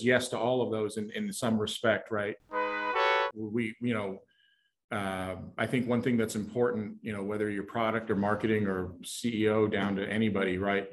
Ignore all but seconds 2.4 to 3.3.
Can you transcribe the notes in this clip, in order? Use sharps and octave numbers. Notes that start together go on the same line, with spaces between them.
G#3 D#4 B4
F#4 G4 A4 B4 C#5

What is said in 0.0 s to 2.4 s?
yes to all of those in, in some respect right?